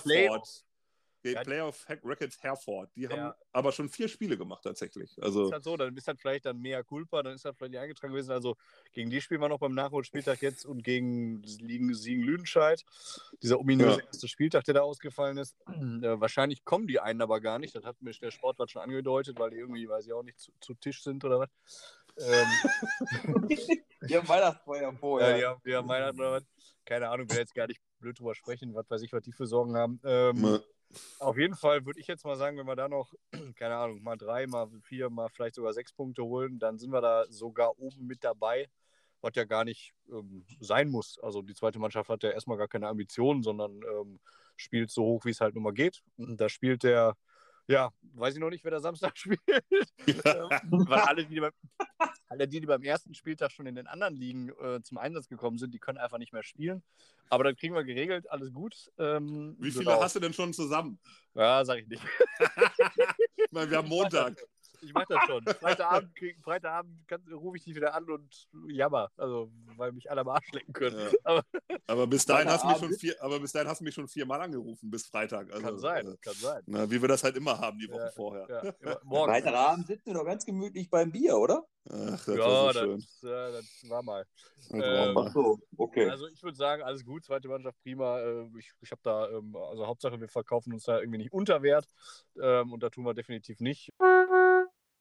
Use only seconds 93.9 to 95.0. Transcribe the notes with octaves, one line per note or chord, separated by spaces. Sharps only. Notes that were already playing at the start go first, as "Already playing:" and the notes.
F#4
F#4